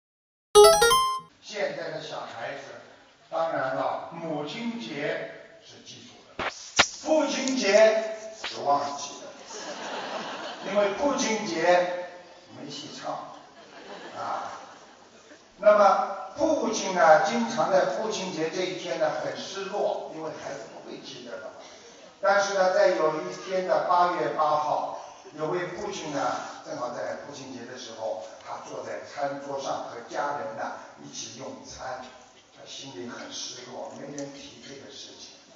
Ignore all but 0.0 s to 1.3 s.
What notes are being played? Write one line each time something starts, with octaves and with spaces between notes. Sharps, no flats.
G#4
E5
G#5
A#4
C6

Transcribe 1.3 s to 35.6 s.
现在的小孩子，当然了，母亲节是记住的。父亲节是忘记了，因为父亲节没戏唱啊。那么父亲呢，经常在父亲节这一天呢很失落，因为孩子。但是呢，在有一天的八月八号，有位父亲呢，正好在父亲节的时候，他坐在餐桌上和家人呢一起用餐，他心里很失落，没人提这个事情。